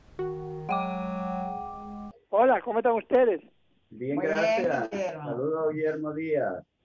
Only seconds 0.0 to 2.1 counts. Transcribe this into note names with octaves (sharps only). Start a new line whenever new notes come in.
D#3 F#4
F#3 G#3 F#5 G5 D6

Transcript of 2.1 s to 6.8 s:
Hola, ¿cómo están ustedes? Bien, gracias. Saludos, Guillermo Díaz.